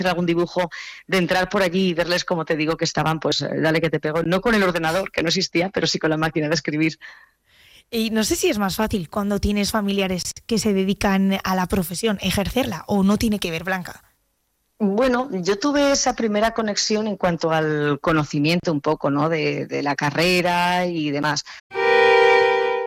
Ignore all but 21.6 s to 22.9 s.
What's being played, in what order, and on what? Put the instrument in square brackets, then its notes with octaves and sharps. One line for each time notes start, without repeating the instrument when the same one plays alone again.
[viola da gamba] G4 A#4 B4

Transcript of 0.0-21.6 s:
hacer algún dibujo, de entrar por allí y verles, como te digo, que estaban, pues, eh, dale que te pego, no con el ordenador, que no existía, pero sí con la máquina de escribir. Y no sé si es más fácil cuando tienes familiares que se dedican a la profesión, ejercerla, o no tiene que ver, Blanca. Bueno, yo tuve esa primera conexión en cuanto al conocimiento un poco, ¿no? De, la carrera y demás.